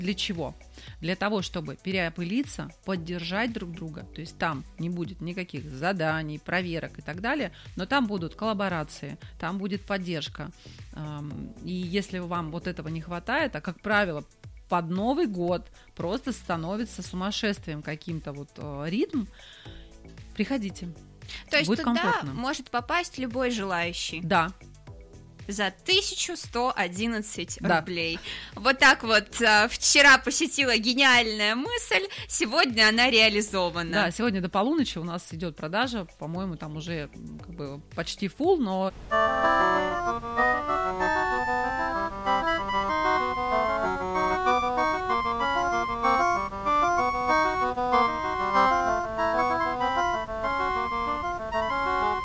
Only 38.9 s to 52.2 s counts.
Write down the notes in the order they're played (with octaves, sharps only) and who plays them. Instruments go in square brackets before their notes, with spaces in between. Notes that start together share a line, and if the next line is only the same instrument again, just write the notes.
[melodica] A3 D5
C4
E4
F#3
D4
F4
A#3
A#3
B3 D#5
D4
F#4 E5
F#3
D#4 A5
F#4
B3
B3
C4
E4
G3
G3
C4 B5
E4
B5
G3
G3 B5
D#4 C6
F#4
B3
B3
A3
C#4
F#3
F#3
D#4 C#6
F#4
B3 D6
B3
D#4 C#6
F#4
A#3 C6
A#3
C#4 B5
F4
A#3 C6
A#3
C4 C#6
F4
G3
G3
D4 D6
F4
B3 C#6
B3
D#4
F#4
B3
B3
A#3 C6
D#4
F#4
G3
C4
F4
A3
A3
E4 A#5
B3
C#6
E4
B3 C6
C4 B5
F4
A3
A3
C#4 C6
F#4
A#3
A#3
D4
F4
A3
A3 A#5
B5
C#4 C6
F#4
G#3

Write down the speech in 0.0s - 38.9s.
Для чего? Для того, чтобы переопылиться, поддержать друг друга. То есть там не будет никаких заданий, проверок и так далее, но там будут коллаборации, там будет поддержка. Эм, и если вам вот этого не хватает, а как правило, под Новый год просто становится сумасшествием каким-то вот э, ритм, приходите. То есть Будет туда комфортно. может попасть любой желающий? Да, за 1111 да. рублей. Вот так вот э, вчера посетила гениальная мысль, сегодня она реализована. Да, сегодня до полуночи у нас идет продажа, по-моему, там уже как бы почти full, но